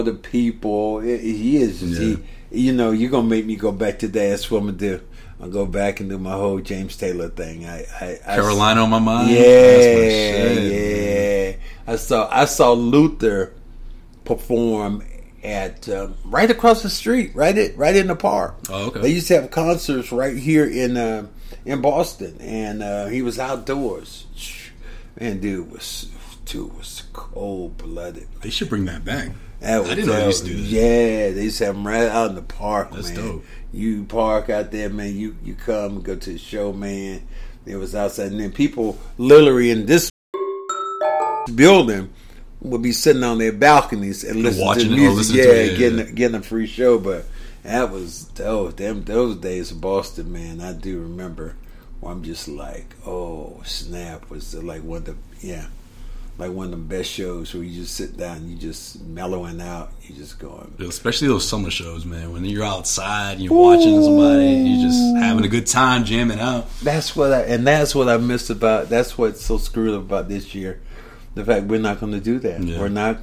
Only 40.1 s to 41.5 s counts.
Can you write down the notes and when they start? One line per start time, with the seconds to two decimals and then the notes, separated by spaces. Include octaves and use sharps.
40.34 G4
40.69 E6
41.01 D#5 G5 A5
41.20 A4 A5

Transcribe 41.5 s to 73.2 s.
building would be sitting on their balconies and listening watching oh, to it or music. yeah, to yeah, getting yeah. A, getting a free show. But that was those them those days of Boston, man. I do remember. Where I'm just like, oh snap! Was like one of the yeah. Like one of the best shows where you just sit down, and you just mellowing out, you just going. Especially those summer shows, man. When you're outside, and you're watching somebody, you're just having a good time, jamming out. That's what I and that's what I missed about. That's what's so screwed up about this year. The fact we're not going to do that. Yeah. We're not.